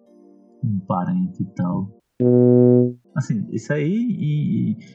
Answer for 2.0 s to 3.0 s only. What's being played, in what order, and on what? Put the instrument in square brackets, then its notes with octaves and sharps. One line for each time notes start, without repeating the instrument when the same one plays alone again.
[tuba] B2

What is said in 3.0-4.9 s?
Assim, isso aí e,